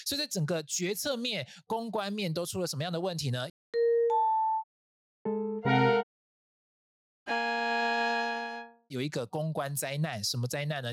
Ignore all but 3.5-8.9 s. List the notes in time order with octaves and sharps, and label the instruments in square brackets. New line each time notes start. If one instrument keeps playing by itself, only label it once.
[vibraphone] A#4
A5
[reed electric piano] G#3 A4
[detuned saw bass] C3 [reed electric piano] G#3 [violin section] A4 F5 F#5 [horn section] A#4
[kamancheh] A#3 G#5